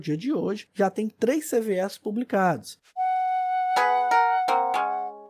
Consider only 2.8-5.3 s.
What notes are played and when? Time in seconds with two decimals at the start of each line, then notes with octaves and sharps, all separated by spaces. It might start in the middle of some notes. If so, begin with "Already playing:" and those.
2.97 F#5
3.76 B3 G#4 B4
4.11 A#4
4.48 A#3 C4
4.74 G#3 C#4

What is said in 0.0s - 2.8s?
dia de hoje, já tem três CVEs publicados.